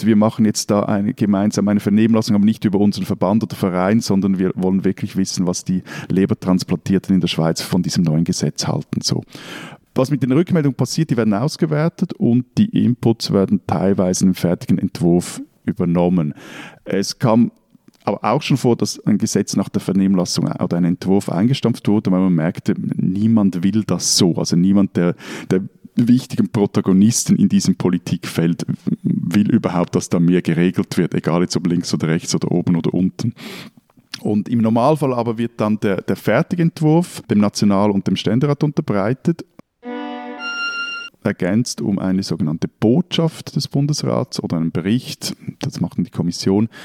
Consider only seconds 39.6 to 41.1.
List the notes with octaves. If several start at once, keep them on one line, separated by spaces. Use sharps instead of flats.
B3 D4
F6